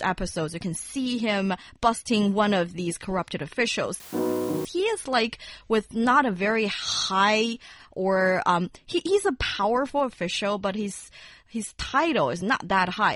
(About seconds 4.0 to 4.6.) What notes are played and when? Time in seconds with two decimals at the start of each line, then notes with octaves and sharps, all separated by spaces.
4.12 G#2 F#3 B3 D#4
4.48 D#3 F#3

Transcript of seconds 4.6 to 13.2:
He is like with not a very high or um, he, he's a powerful official, but his his title is not that high.